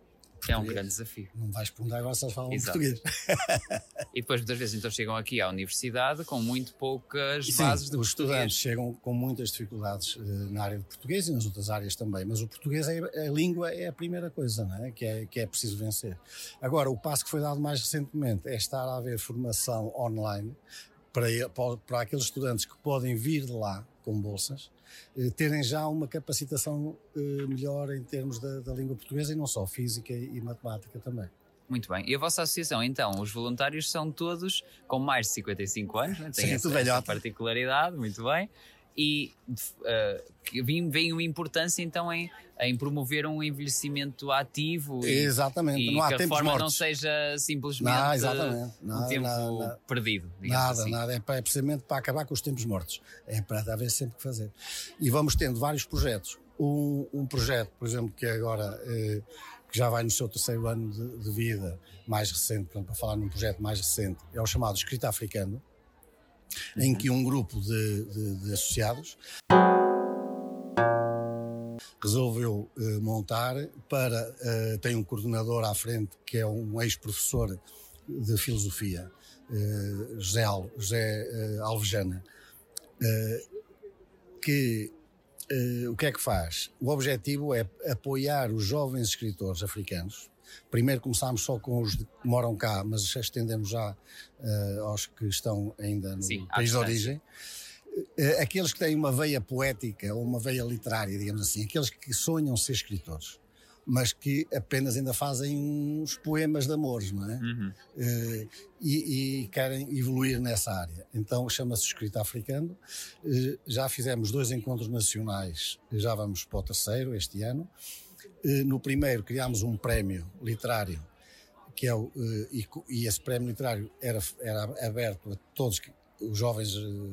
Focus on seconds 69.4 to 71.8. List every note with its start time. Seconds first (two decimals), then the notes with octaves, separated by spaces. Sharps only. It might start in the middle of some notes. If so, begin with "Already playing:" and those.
69.50 F#3 G#3 B3 C4
70.77 A#2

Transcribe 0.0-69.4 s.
É um grande desafio. Não vais perguntar agora se eles falam Exato. português. E depois muitas vezes então chegam aqui à universidade com muito poucas Sim, bases de os estudantes português. chegam com muitas dificuldades eh, na área de português e nas outras áreas também, mas o português, é, a língua é a primeira coisa, não é? Que, é? que é preciso vencer. Agora, o passo que foi dado mais recentemente é estar a haver formação online para, para, para aqueles estudantes que podem vir de lá com bolsas, terem já uma capacitação eh, melhor em termos da, da língua portuguesa e não só física e matemática também. Muito bem. E a vossa associação, então, os voluntários são todos com mais de 55 anos, né? tem Sim, essa, essa particularidade, muito bem. E uh, que vem, vem uma importância então em, em promover um envelhecimento ativo e, Exatamente, e não há que a reforma não mortos. seja simplesmente Não, exatamente. um Nada, tempo nada, perdido. Nada, assim. nada. É, para, é precisamente para acabar com os tempos mortos. É para haver sempre que fazer. E vamos tendo vários projetos. Um, um projeto, por exemplo, que agora eh, que já vai no seu terceiro ano de, de vida, mais recente, portanto, para falar num projeto mais recente, é o chamado Escrita Africano, em que um grupo de, de- de associados